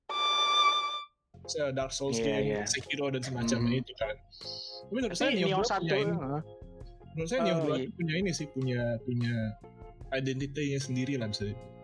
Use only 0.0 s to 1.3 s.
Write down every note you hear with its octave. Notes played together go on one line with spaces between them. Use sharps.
D6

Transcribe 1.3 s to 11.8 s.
eh, Dark Souls Iya, game, iya. Sekiro dan semacamnya Hmm. itu kan. Tapi menurut saya Tapi Nioh, Nioh 2 satu, punya ini, eh, menurut saya Oh, 2 iya. tuh punya ini sih, punya punya identitinya sendiri lah bisa.